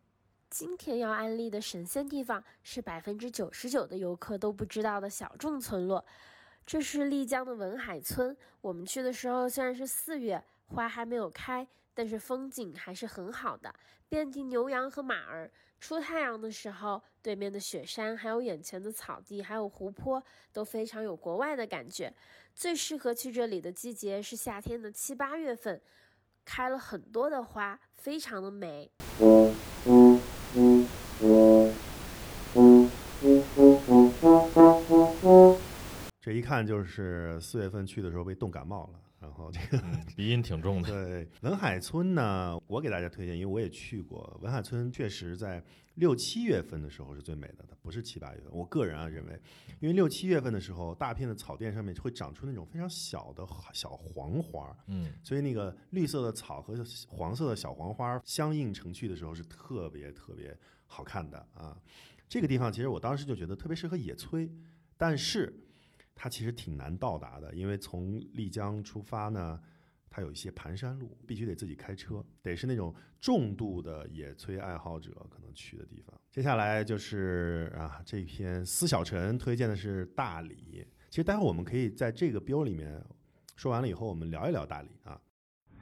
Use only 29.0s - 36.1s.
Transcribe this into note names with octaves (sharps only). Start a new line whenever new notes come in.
A2
B2
B2
A2
B2
C#3
C#3
B2
E3
E3
E3
F#3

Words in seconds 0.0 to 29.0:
今天要安利的神仙地方是百分之九十九的游客都不知道的小众村落，这是丽江的文海村。我们去的时候虽然是四月，花还没有开，但是风景还是很好的，遍地牛羊和马儿。出太阳的时候，对面的雪山，还有眼前的草地，还有湖泊，都非常有国外的感觉。最适合去这里的季节是夏天的七八月份，开了很多的花，非常的美。